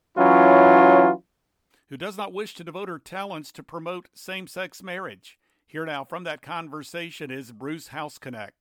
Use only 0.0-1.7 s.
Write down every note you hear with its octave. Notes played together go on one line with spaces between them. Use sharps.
E3 F#3 C#4 E4 F4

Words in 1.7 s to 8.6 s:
who does not wish to devote her talents to promote same sex marriage. Here now from that conversation is Bruce Hausknecht.